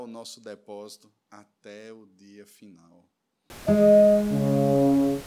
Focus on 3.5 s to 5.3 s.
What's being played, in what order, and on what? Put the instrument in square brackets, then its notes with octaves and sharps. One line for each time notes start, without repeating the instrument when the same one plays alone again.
[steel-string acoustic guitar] G#3 [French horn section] D#5
[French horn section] C#3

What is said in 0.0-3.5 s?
o nosso depósito até o dia final.